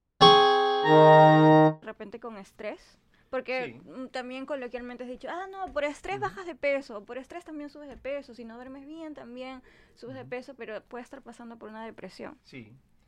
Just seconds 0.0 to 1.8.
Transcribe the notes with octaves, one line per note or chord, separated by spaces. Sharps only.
C4 G#4 C#6
D#3 A#5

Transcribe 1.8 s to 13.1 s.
repente con estrés? Porque mm, también coloquialmente has dicho, ah, no, por estrés bajas de peso, por estrés también subes de peso, si no duermes bien también subes de peso, pero puede estar pasando por una depresión. Sí,